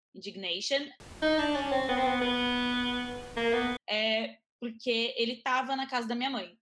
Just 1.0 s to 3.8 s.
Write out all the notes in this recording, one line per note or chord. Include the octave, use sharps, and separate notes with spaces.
D#4
D4
C#4
C4
B3
C4
B3
B3
A#3
B3